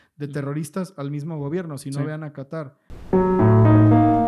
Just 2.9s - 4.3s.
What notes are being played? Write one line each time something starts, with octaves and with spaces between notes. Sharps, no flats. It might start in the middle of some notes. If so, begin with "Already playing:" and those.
F#3
A2
D#4
A#3